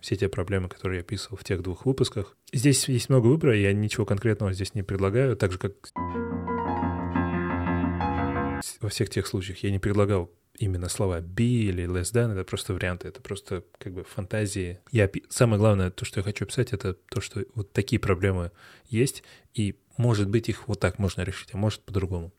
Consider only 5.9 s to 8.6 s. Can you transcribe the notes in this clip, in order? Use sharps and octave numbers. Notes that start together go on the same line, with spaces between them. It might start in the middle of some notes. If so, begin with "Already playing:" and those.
F2 B5
A#3
F2
A#3 B5
A#5
F2 G#5
A#5
F2
F2
F2
F3
F2
F2
F2
C#2 G#5
C#2
C#2